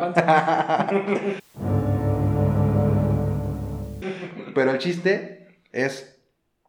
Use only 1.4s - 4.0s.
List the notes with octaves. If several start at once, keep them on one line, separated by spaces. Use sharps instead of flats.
G1 C#2 G#2 D3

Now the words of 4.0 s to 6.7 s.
Pero el chiste es,